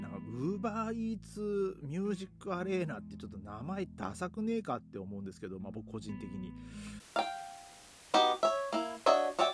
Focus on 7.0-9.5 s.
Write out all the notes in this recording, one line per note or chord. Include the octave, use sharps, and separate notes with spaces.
F5 G5
B3 D#4 F#4 G4
C#5 E5
A#3 E4
D4 F#4 C#5 D#5 E5
F#4 C#5 D5 E5 G5